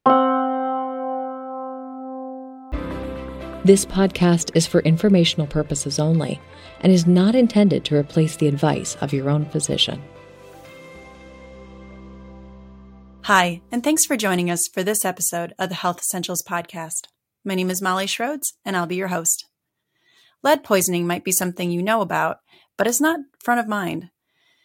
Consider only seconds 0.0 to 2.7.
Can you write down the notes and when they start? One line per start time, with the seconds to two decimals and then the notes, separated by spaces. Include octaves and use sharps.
0.06 C4 F#5